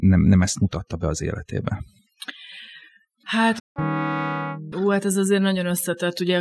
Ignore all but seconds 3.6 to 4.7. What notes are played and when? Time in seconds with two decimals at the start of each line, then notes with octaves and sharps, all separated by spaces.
3.78 D#3 G3 B3 C#4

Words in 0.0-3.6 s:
nem, nem ezt mutatta be az életébe. Hát,